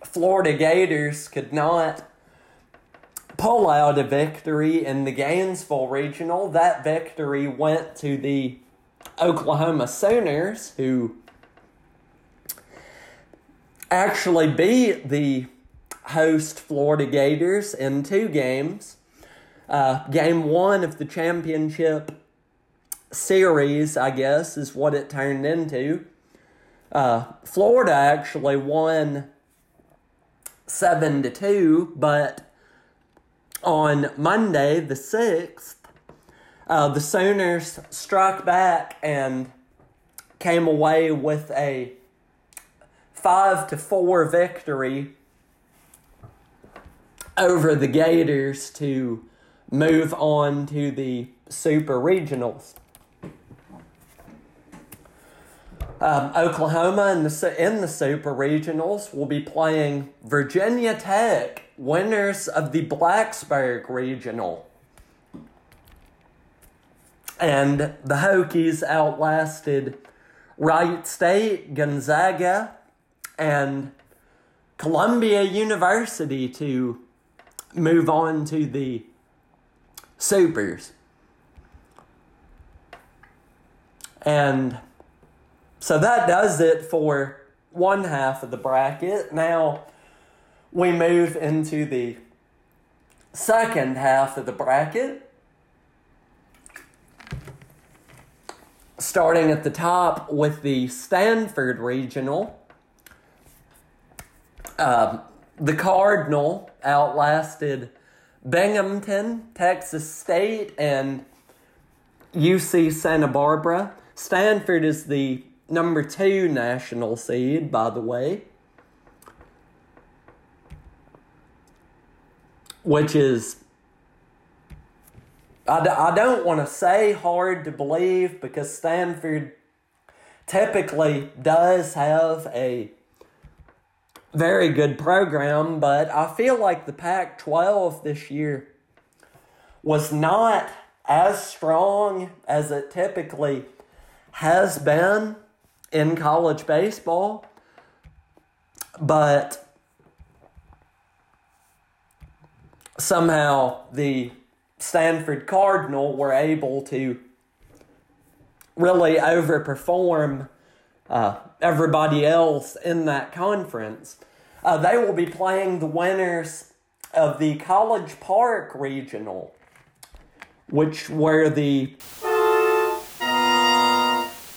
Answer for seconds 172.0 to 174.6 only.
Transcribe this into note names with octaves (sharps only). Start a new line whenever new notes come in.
F4 F#4 A4 D#5 A5
A#2 B3 F4 D#5 F5 A#5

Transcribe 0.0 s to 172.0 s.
Florida Gators could not pull out a victory in the Gainesville Regional. That victory went to the Oklahoma Sooners, who actually beat the host Florida Gators in two games. Uh, game one of the championship series, I guess, is what it turned into. Uh, Florida actually won seven to two, but on Monday the sixth, uh, the Sooners struck back and came away with a five to four victory over the Gators to move on to the Super Regionals. Um, Oklahoma in the in the Super Regionals will be playing Virginia Tech, winners of the Blacksburg Regional. And the Hokies outlasted Wright State, Gonzaga, and Columbia University to move on to the Supers. And so that does it for one half of the bracket. Now we move into the second half of the bracket. Starting at the top with the Stanford Regional. Um, the Cardinal outlasted Binghamton, Texas State, and UC Santa Barbara. Stanford is the number two national seed, by the way, which is, I d- I don't want to say hard to believe because Stanford typically does have a very good program, but I feel like the Pac 12 this year was not as strong as it typically has been in college baseball, but somehow the Stanford Cardinal were able to really overperform uh, everybody else in that conference. Uh, they will be playing the winners of the College Park Regional, which were the